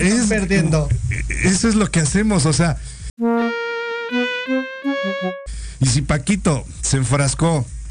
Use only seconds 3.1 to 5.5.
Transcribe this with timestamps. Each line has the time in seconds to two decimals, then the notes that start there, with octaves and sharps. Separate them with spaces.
3.19 A#3
3.38 A#4
4.11 B3 B4
4.47 C4 C5
4.84 C#4 C#5
5.03 G3
5.21 F#3